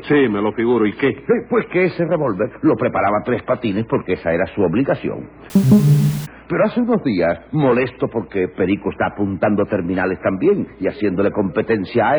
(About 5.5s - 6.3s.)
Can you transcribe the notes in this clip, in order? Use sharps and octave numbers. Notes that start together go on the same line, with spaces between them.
G3
C3
G#3
D3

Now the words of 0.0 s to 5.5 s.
Sí, me lo figuro. ¿Y qué? Pues que ese revólver lo preparaba Tres Patines porque esa era su obligación.